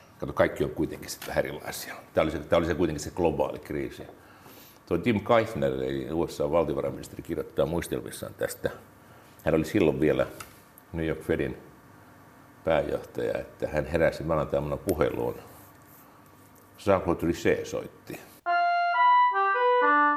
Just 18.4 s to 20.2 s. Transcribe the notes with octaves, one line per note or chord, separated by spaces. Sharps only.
F5
B5
G4
B4
D4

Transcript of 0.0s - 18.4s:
Kato, kaikki on kuitenkin sitten erilaisia. Tämä oli, se, tämä oli se kuitenkin se globaali kriisi. Tuo Tim Keifner, eli USA-valtiovarainministeri, kirjoittaa muistelmissaan tästä. Hän oli silloin vielä New York Fedin pääjohtaja, että hän heräsi maanantaina puheluun. Jean-Claude Trichet soitti,